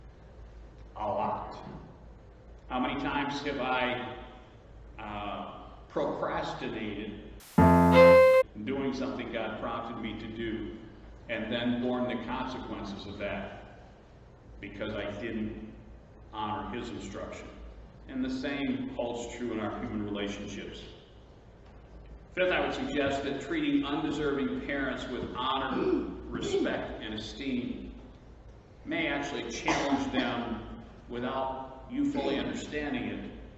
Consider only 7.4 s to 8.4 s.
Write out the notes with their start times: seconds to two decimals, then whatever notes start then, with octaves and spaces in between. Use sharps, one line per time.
7.58 F2 E5
7.92 C5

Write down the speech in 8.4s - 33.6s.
doing something God prompted me to do and then borne the consequences of that because I didn't honor His instruction? And the same holds true in our human relationships. Fifth, I would suggest that treating undeserving parents with honor, respect, and esteem may actually challenge them without you fully understanding it